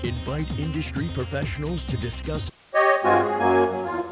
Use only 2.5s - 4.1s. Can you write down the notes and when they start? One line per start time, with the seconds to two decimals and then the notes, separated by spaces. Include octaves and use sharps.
2.74 G4 C#5 D#5
3.04 G2 G#3 C4 F4 F#4 G#5
3.22 G#4
3.39 F#2 F#3 A#3 G#5
3.70 F#3
3.84 E2 F4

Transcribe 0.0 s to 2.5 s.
invite industry professionals to discuss